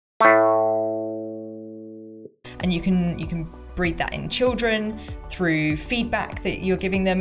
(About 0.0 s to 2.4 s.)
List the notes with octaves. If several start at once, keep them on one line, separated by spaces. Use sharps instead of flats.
A2 A3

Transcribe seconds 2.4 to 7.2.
and you can you can breed that in children through feedback that you're giving them